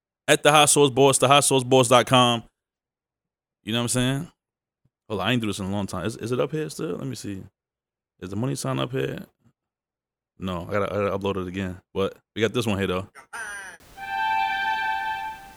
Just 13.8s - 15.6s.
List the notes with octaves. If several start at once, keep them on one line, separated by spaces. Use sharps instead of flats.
G5 A5